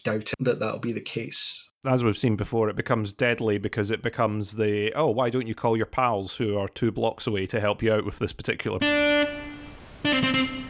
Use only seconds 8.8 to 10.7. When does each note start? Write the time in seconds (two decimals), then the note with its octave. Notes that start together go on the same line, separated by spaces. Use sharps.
8.82 D4
10.05 D4
10.12 C4
10.23 C4
10.34 C4